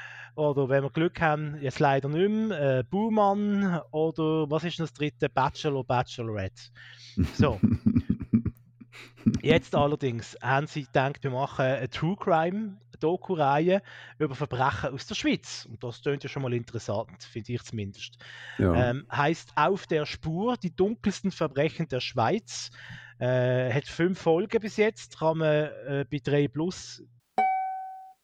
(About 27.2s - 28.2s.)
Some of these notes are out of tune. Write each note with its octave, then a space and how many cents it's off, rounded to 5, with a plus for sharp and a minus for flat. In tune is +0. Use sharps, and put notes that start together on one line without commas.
F#5 +45